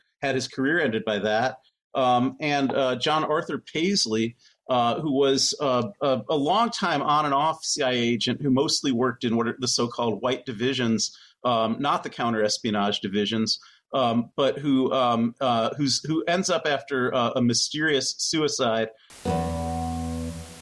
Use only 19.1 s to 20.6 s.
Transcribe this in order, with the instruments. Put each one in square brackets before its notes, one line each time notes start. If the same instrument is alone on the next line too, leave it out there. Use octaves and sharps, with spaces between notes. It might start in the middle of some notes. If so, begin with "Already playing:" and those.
[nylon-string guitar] E2 G#2 B3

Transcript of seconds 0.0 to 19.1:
had his career ended by that. Um, and uh, John Arthur Paisley, uh, who was uh, a, a long time on and off CIA agent who mostly worked in what are the so-called white divisions, um, not the counter espionage divisions, um, but who um, uh, who ends up after uh, a mysterious suicide,